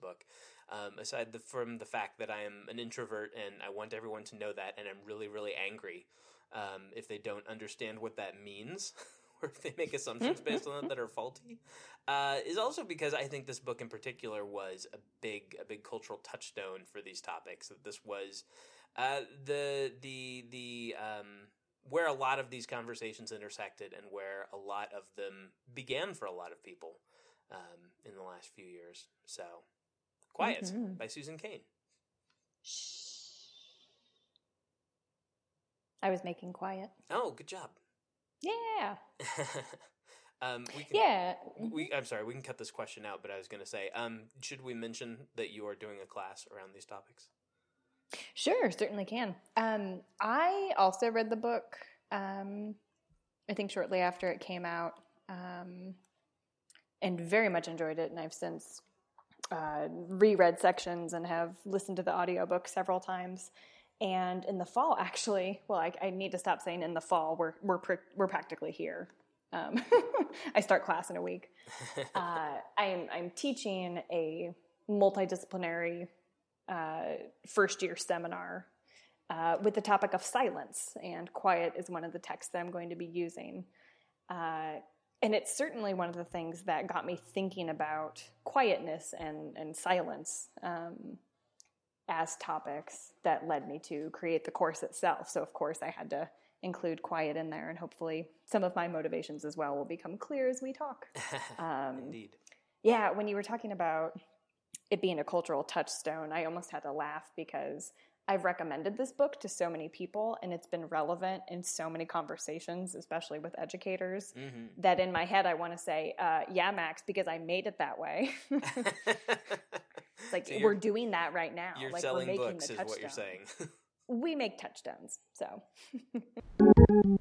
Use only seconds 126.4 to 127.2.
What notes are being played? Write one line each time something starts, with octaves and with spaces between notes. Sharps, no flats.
G#3 A3 C#4 F#4 G#4
D2 G2 E3 A#3 G#4 A#4
G#3 G#4
G3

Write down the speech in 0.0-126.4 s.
book, um, aside the, from the fact that I am an introvert and I want everyone to know that, and I'm really really angry um, if they don't understand what that means. or if they make assumptions based on that that are faulty, uh, is also because I think this book in particular was a big a big cultural touchstone for these topics. That this was uh, the the the um, where a lot of these conversations intersected and where a lot of them began for a lot of people um, in the last few years. So, Quiet mm-hmm. by Susan Cain. I was making quiet. Oh, good job. Yeah. um, we can, yeah. We, I'm sorry, we can cut this question out, but I was going to say, um, should we mention that you are doing a class around these topics? Sure, certainly can. Um, I also read the book. Um, I think shortly after it came out, um, and very much enjoyed it. And I've since uh, reread sections and have listened to the audiobook several times. And in the fall, actually, well, I, I need to stop saying in the fall. We're we're pr- we're practically here. Um, I start class in a week. Uh, I'm I'm teaching a multidisciplinary uh, first year seminar uh, with the topic of silence, and quiet is one of the texts that I'm going to be using. Uh, and it's certainly one of the things that got me thinking about quietness and and silence. Um, as topics that led me to create the course itself. So, of course, I had to include quiet in there, and hopefully, some of my motivations as well will become clear as we talk. Um, Indeed. Yeah, when you were talking about it being a cultural touchstone, I almost had to laugh because I've recommended this book to so many people and it's been relevant in so many conversations, especially with educators, mm-hmm. that in my head I want to say, uh, yeah, Max, because I made it that way. like so we're doing that right now. You're like selling we're making books, the touchstone. is what you're saying. we make touchstones, so